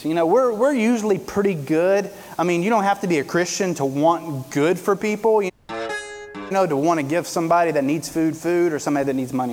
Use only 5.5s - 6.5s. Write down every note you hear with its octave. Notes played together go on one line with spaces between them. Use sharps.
A2
G#4
G2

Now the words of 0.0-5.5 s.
You know, we're, we're usually pretty good. I mean, you don't have to be a Christian to want good for people, you